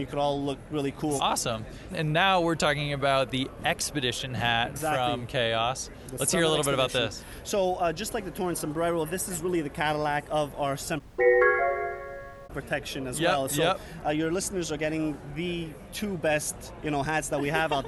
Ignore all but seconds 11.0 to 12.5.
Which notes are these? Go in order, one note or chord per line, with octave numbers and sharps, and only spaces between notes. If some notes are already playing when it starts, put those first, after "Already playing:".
F#4 B4 G5 A#6 B6 C#7
G#4 C#6 F6 G#6 C7
C#5 F5 A6